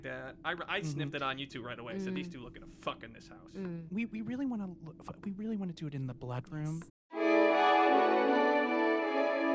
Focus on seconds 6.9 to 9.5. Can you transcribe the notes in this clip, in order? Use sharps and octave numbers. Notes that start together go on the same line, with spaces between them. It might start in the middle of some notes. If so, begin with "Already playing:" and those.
A3 E4 G#4 D5
E4 G#4 D5 F#5 A5
A3 C#4 F#4 B4 F#5
B3 D4 A4 D5
E4 A4 D5 A5
C#4 E4 G#4 D5 G#5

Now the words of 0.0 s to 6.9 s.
that. I, I sniffed it mm-hmm. on you two right away. I said these mm. two look looking to fuck in this house. Mm. We, we really want to we really want to do it in the blood room.